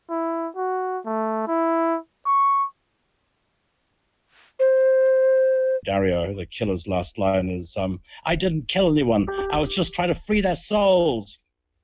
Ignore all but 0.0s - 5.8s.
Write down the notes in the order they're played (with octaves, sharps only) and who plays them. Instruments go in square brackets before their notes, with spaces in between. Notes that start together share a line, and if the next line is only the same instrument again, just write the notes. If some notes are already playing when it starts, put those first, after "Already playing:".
[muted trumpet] E4
F#4
A3
E4
C#6
[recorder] C5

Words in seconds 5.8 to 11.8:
Dario. The killer's last line is, um, "I didn't kill anyone. I was just trying to free their souls."